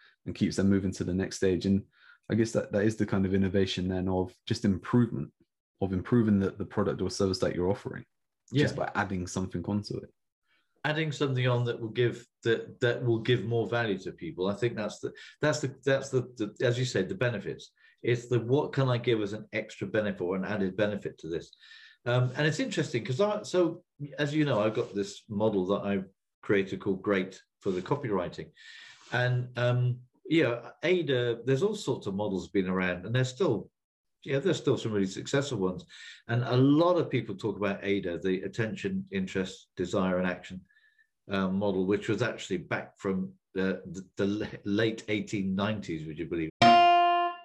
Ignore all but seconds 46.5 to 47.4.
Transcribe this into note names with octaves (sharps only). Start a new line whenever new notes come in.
F4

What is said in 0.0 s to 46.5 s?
and keeps them moving to the next stage. And i guess that that is the kind of innovation then of just improvement of improving the, the product or service that you're offering yeah. just by adding something onto it Adding something on that will give that that will give more value to people. I think that's the that's the that's the, the as you said the benefits. It's the what can I give as an extra benefit or an added benefit to this. Um, and it's interesting because I so as you know I've got this model that I've created called Great for the copywriting, and um, yeah, AIDA. There's all sorts of models been around, and there's still yeah, there's still some really successful ones. And a lot of people talk about AIDA, the attention, interest, desire, and action uh, model, which was actually back from the, the, the late 1890s, would you believe,